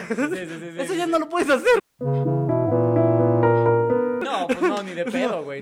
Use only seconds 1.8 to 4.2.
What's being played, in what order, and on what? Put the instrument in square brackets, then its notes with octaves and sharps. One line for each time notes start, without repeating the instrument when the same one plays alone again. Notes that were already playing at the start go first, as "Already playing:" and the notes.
[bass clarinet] C#3 [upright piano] B3
[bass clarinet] C#3 [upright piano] E3
[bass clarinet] B2 [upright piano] E4
[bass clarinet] G#2
[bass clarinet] A#2 [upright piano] B3
[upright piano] E4
B3
A#4
A#4
B3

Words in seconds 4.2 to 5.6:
No, pues no, ni de pedo, güey.